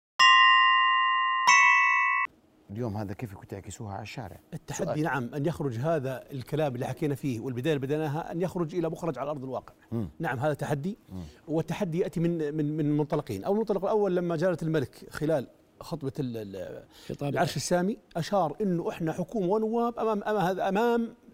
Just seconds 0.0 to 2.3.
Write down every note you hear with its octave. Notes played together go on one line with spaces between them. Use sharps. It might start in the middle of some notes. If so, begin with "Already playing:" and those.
C6 D6 A#6 B6 F7
B5 C#6 B6 C#7 E7